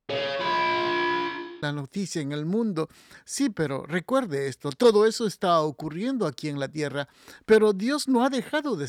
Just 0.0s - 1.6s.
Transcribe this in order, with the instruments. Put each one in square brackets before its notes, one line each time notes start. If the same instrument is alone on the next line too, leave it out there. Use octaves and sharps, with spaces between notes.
[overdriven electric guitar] G#4 C#5
F4 B5